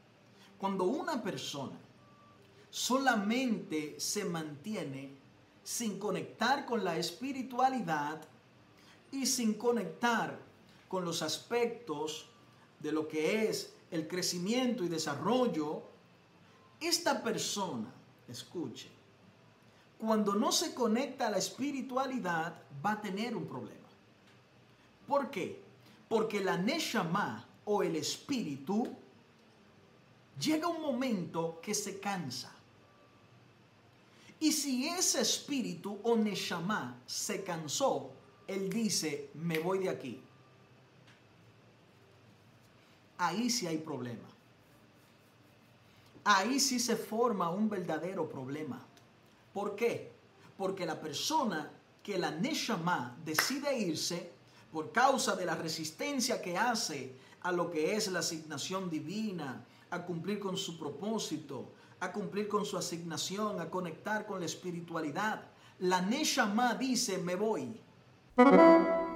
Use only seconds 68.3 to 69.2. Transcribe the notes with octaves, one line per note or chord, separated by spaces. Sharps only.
B3
C#4
F#3
E4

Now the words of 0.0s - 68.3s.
Cuando una persona solamente se mantiene sin conectar con la espiritualidad y sin conectar con los aspectos de lo que es el crecimiento y desarrollo, esta persona, escuche, cuando no se conecta a la espiritualidad va a tener un problema. ¿Por qué? Porque la Neshama o el espíritu, llega un momento que se cansa. Y si ese espíritu o Neshama se cansó, él dice, me voy de aquí. Ahí sí hay problema. Ahí sí se forma un verdadero problema. ¿Por qué? Porque la persona que la Neshama decide irse por causa de la resistencia que hace a lo que es la asignación divina, a cumplir con su propósito, a cumplir con su asignación, a conectar con la espiritualidad. La Neshama dice, me voy.